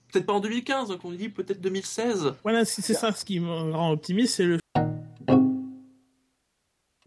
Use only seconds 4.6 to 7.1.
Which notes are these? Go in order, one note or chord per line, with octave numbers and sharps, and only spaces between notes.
A#2 D#3 F#5 A#5
C2 G#2 C3 F#4